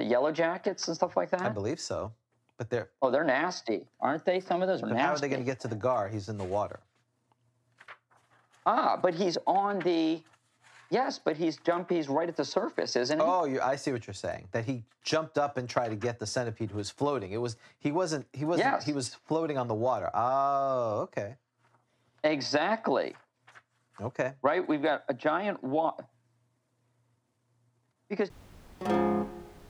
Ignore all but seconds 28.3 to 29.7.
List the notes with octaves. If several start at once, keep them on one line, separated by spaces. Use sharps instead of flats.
G#2 C#3 F3 F#3